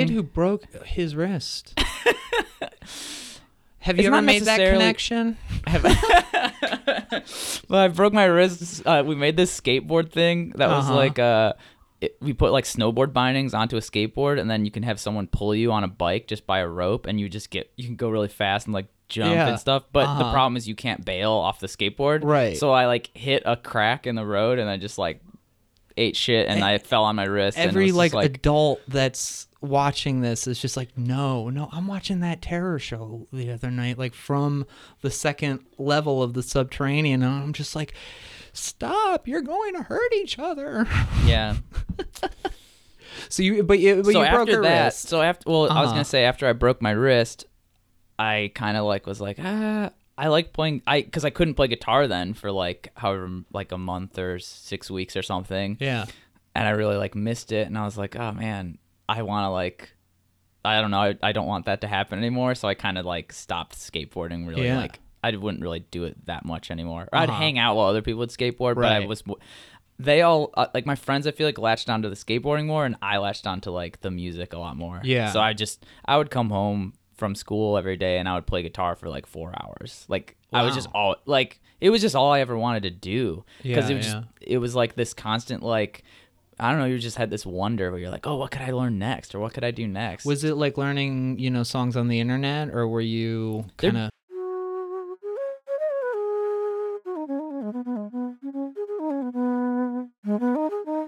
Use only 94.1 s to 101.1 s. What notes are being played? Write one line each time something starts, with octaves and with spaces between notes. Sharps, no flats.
F#4
G#4
C#5
C#5
D#5
C#5
B4
G#4
F#4
D#4
C#4
D#4
C#4
G#3
B3
B3
G#3
B3
C#4
C#4
G#4
G#4
D#4
C#4
B3
B3
G#3
B3
D#4
G#4
D#4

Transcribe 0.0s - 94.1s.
The kid who broke his wrist. Have It's you ever not made that connection? well, I broke my wrist. Uh, we made this skateboard thing that was Uh-huh. like uh, it, we put like snowboard bindings onto a skateboard, and then you can have someone pull you on a bike just by a rope, and you just get you can go really fast and like jump Yeah. and stuff. But the Uh-huh. problem is you can't bail off the skateboard. Right. So I like hit a crack in the road, and I just like ate shit, and I fell on my wrist. Every like, just, adult that's watching this is just like, no, no, I'm watching that terror show the other night, like from the second level of the subterranean, and I'm just like, stop, you're going to hurt each other. yeah. so you, but you, but so you broke after her that, wrist. so after well, I was Uh-huh. gonna say after I broke my wrist, I kind of like was like ah, I like playing I because I couldn't play guitar then for like however like a month or six weeks or something, yeah. and I really like missed it, and I was like oh man, I want to like. I don't know. I, I don't want that to happen anymore. So I kind of like stopped skateboarding. Really, Yeah. like I wouldn't really do it that much anymore. Or I'd Uh-huh. hang out while other people would skateboard, but I was they all uh, like my friends i feel like latched onto the skateboarding more and i latched onto like the music a lot more Yeah. so i just i would come home from school every day and i would play guitar for like four hours like i was just all like it was just all i ever wanted to do because Yeah, it was just it was like this constant like i don't know you just had this wonder where you're like oh what could i learn next or what could i do next Was it like learning, you know, songs on the internet, or were you kind of?